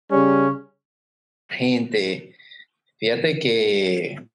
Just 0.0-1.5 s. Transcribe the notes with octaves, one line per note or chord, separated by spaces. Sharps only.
C#3 G3 C#4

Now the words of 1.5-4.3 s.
gente. Fíjate que,